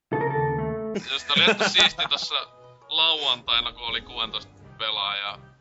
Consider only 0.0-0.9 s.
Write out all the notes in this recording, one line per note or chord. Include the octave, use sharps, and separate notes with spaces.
C#3 A4
A#4
D#2 A4
A3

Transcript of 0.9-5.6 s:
jos oli jettu siisti tossa lauantaina, kun oli 16 pelaaja.